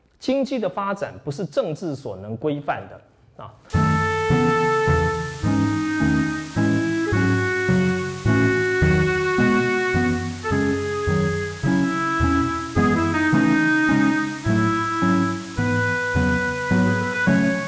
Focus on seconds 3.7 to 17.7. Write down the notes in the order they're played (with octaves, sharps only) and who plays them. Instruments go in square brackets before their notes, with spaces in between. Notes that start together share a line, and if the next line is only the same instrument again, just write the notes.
[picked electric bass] F#2 D#3 A3 [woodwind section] A4
[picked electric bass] C#3 E3 B3
E2 C#3 E3
[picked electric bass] G#2 E3 G#3 C#4 [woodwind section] D#4
[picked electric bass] E2 D#3 A3 C#4
[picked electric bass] A2 E3 G#3 C#4 [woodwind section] E4
[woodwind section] G#4
[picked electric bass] G#2 F#3 C#4 [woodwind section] F#4
[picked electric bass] F#2 C#3 F#3
[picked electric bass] A2 E3 A3 C#4 [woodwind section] F#4
[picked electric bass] E2 D#3 F#3
B2 G#3 B3
F#2 E3 B3
[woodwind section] A4
[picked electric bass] F#2 C#3 G#3 C#4 [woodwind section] G#4
[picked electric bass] F#2 D#3 F#3
[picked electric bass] C#3 F#3 C#4 [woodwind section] E4
[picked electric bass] E2 B2 A3 C#4
[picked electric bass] F#2 E3 G#3 B3 [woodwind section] G#4
[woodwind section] E4
D#4
[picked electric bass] C#3 E3 A3 C#4 [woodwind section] D#4
[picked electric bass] C#3 G#3 C#4
[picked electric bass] A2 F#3 A3 [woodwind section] E4
[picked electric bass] G#2 F#3 C#4
[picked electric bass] G#2 E3 B3 [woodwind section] B4
[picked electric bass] E2 C#3 F#3 B3
[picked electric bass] G#2 F#3 B3 [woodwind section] F#4
[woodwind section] G#4
A4
B4
[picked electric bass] C#3 F#3 A3 C#4 [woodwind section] C#5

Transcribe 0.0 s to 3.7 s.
经济的发展不是政治所能规范的啊。